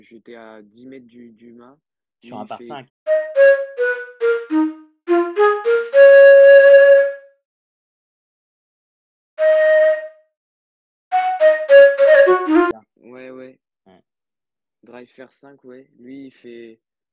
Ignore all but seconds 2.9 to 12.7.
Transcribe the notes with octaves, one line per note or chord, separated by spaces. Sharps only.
D#5
C#5
B4
A#4
D#4
F4
G#4
A#4
C#5
D#5
F#5
D#5
C#5
C#5
D#5
C#5
F#4
D#4
F4